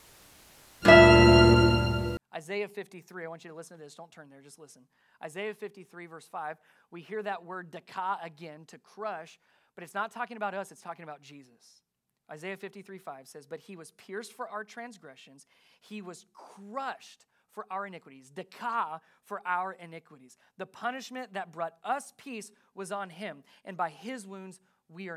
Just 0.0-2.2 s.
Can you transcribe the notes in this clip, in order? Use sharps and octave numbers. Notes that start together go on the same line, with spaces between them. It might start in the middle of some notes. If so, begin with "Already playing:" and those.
D2 G2 A#2 F4 E5 F6